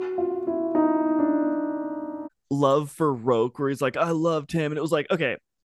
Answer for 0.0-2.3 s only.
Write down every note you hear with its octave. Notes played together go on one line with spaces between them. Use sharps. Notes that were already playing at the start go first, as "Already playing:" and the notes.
Already playing: F#4
F4
E4
D#4
D4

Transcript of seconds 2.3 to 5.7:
love for Roque, where he's like, I loved him, and it was like, okay,